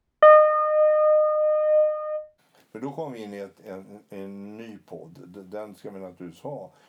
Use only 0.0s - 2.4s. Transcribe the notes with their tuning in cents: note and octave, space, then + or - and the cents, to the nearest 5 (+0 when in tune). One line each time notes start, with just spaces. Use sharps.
D#5 -30